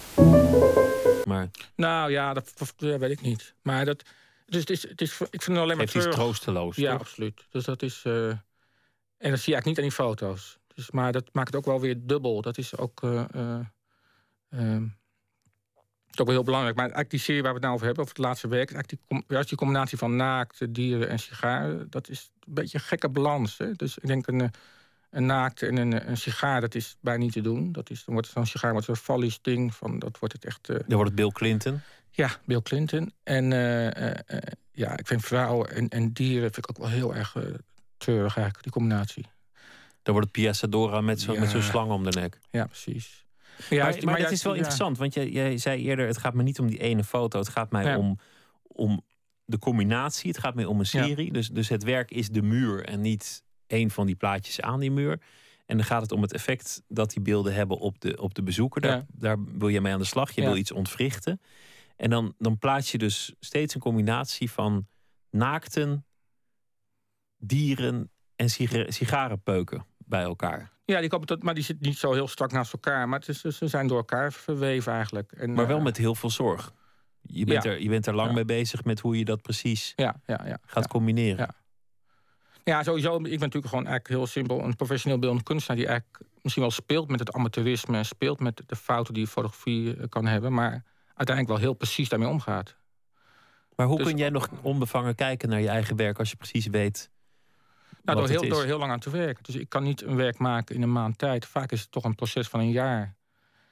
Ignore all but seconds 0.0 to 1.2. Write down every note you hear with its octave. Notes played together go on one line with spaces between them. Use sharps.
E2 C3 E3 C#5
D5
B4
C5
C5
B4